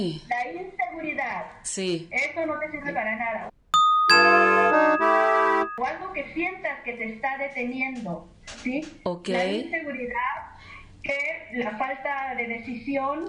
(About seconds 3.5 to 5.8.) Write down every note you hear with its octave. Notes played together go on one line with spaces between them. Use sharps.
D#6
G2 F4 A4 G#6 E7
F#3 D4 D#4
A3 E4 G4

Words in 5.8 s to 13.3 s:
O algo que sientas que te está deteniendo. ¿Sí? Ok. La inseguridad que la falta de decisión.